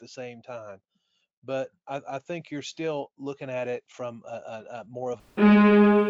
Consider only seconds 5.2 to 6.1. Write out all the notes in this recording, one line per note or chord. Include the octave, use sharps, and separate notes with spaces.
G#3